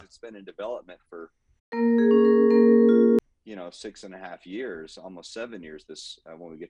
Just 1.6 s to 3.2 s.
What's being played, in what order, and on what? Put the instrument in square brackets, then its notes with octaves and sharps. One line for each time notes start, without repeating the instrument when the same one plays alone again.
[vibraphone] A#3 A#4
G#4
C#4
A#4
A#3 A#4
F4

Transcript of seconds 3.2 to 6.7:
you know six and a half years almost seven years this uh, when we get